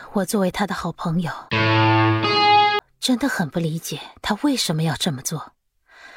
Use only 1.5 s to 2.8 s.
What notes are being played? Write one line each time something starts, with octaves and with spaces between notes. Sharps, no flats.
A2
G#4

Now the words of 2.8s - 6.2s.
真的很不理解他为什么要这么做。